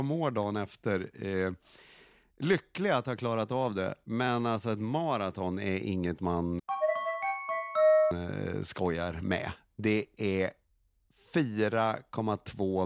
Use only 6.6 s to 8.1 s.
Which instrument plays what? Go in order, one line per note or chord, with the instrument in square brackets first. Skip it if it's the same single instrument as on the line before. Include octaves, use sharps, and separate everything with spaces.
[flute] G5 [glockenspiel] C#6
[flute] D#5
E5
[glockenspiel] C#6
[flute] E5
[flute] G5 [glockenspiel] C#7
[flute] E5 [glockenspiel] C#6
[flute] D#5 [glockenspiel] E6